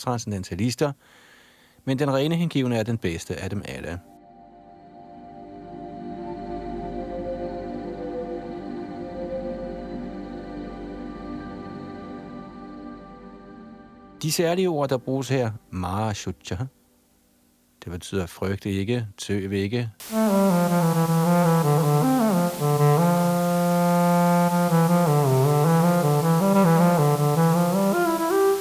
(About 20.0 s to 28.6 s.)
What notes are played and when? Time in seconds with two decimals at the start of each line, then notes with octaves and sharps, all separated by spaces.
20.12 A3
20.31 G3
20.50 F3
20.69 F3
20.82 E3
20.94 E3
21.07 E3
21.26 F3
21.45 E3
21.64 D3
21.79 E3
21.83 D3
22.03 C4
22.21 A3
22.34 F3
22.60 D3
22.78 D3
22.98 F3
24.50 F3
24.70 E3
24.88 F3
25.07 D3
25.26 C3
25.46 D3
25.65 E3
25.83 F3
26.03 D3
26.22 E3
26.41 G3
26.54 G3
26.66 E3
26.79 F3
26.98 D3
27.17 D3
27.36 E3
27.55 F3
27.75 G3
27.93 F4
28.06 E4
28.19 E4
28.31 G4